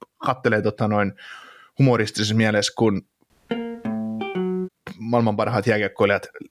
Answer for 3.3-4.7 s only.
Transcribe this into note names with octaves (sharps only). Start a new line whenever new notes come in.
A#3
A2
G4
F#3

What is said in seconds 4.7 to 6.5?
maailman parhaat jääkiekkoilijat